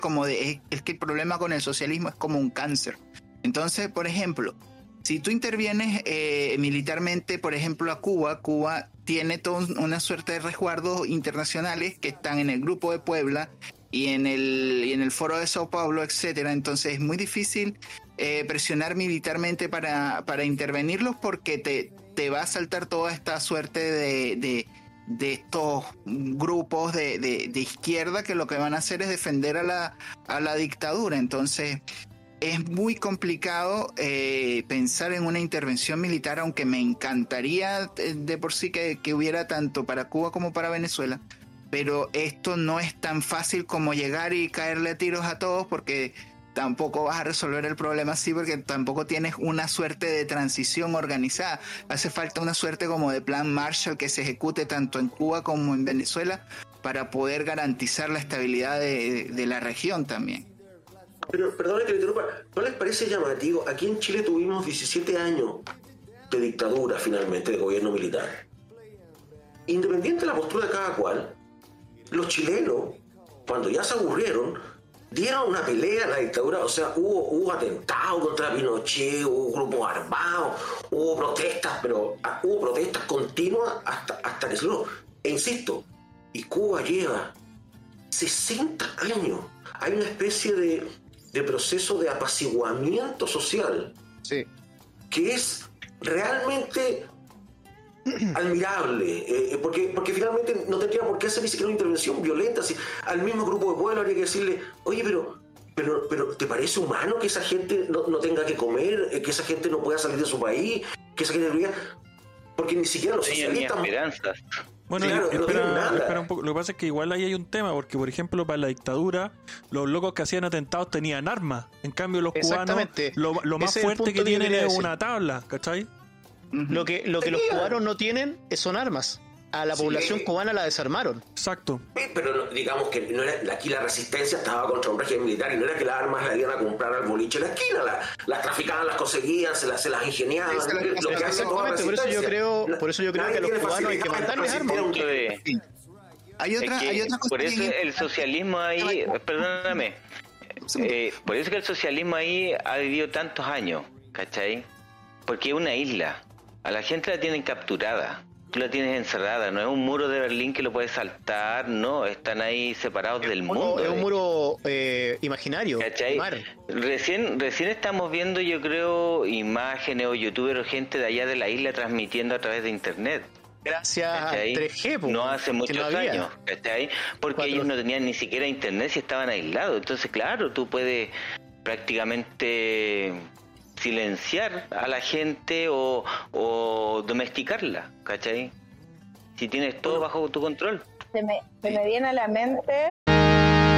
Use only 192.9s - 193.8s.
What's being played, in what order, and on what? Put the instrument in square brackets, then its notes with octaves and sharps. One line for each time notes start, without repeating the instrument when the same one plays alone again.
[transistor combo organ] D#2 D#3 G#3 A#4